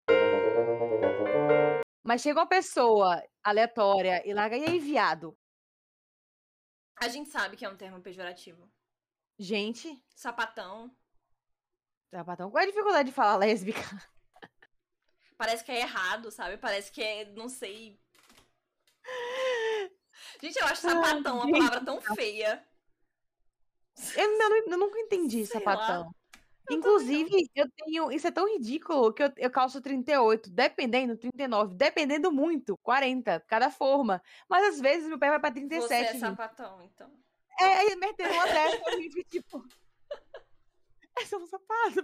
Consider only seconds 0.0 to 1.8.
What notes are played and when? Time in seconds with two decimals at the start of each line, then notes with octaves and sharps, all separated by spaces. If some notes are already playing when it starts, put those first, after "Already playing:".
0.08 G#2 A#4 C5
0.20 G#2
0.32 G2
0.43 A2
0.56 A#2
0.67 A#2
0.79 A#2
0.91 A2
1.02 G2 B4 C#5
1.19 G#2
1.26 C5 D5
1.34 D3
1.49 A#4 C5